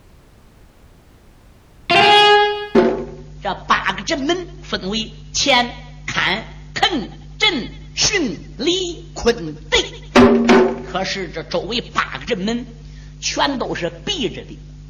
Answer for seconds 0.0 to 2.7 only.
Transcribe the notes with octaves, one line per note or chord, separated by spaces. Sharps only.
F4
G4
G#4